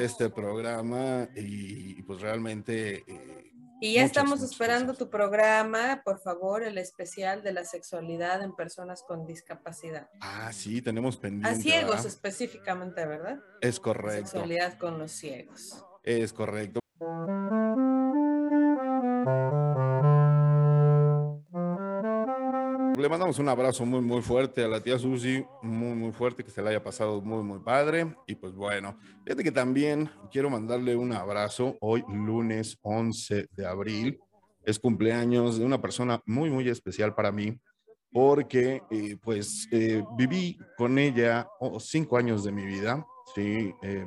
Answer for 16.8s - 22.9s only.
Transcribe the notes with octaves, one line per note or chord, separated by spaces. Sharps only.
E3
G3
A3
C4
D4
D4
C4
B3
C3
D3
C3
D3
F3
G3
A3
C4
C4
C4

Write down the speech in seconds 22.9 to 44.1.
Le mandamos un abrazo muy, muy fuerte a la tía Susi, muy, muy fuerte, que se la haya pasado muy, muy padre. Y pues bueno, fíjate que también quiero mandarle un abrazo hoy, lunes 11 de abril. Es cumpleaños de una persona muy, muy especial para mí, porque eh, pues eh, viví con ella oh, cinco años de mi vida, sí, eh,